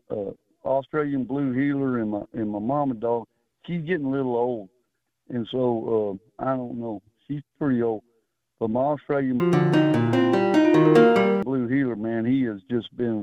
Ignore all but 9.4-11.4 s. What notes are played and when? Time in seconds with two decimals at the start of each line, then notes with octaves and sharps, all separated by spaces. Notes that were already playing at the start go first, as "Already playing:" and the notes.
Already playing: F3 F#4
9.53 D3
9.73 D#4
9.94 A#2
10.06 E4
10.13 C4 F4
10.33 G3
10.54 D#4 E4
10.65 F4
10.74 D#3 F#4
10.85 A#4
10.95 A#3 A#4
11.16 G3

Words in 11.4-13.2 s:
blue heeler, man, he has just been